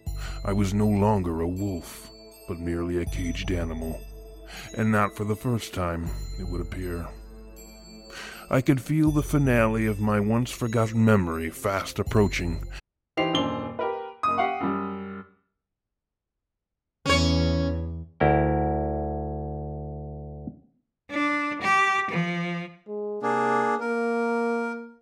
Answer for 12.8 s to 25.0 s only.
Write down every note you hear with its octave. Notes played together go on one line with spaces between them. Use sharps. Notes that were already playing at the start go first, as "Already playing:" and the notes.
E3 D#4 G4 C5 C7 F7
D#1 F#2 D4 C5 G7
G4 A#4 B4
F#1 D#6
G4 F5 F#5 C#6
F#2 G3
E2 E3 C#4 C#5
D2 E4 A#4 G5
D4
G4
F3
G#3
C3 A#3 D4 G#4
A#3 A#4